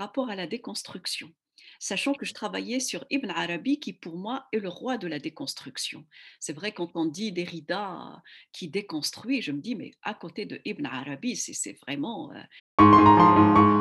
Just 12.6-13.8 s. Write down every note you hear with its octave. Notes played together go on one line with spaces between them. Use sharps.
G#2 C#6
C6
G#2
A#5
F3 C6
G#2
G#2 C#6